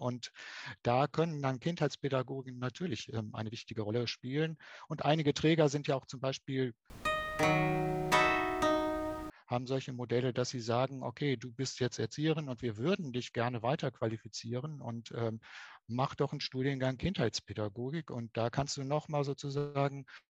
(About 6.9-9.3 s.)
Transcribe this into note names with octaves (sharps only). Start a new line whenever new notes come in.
D#5
D#3 F#3
D#4 E4 F#4 A4 D#5 E5
D#4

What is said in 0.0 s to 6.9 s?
Und da können dann Kindheitspädagogen natürlich ähm, eine wichtige Rolle spielen. Und einige Träger sind ja auch zum Beispiel